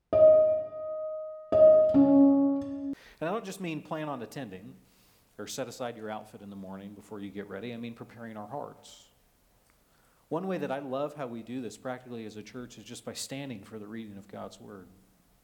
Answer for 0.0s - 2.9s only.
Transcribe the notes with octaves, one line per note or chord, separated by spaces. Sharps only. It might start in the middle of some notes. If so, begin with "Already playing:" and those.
D#5
D#5
C#4